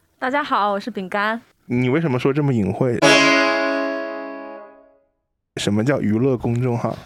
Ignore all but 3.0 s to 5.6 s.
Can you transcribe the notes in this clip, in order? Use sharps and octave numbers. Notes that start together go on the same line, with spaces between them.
G#3 C#4 E4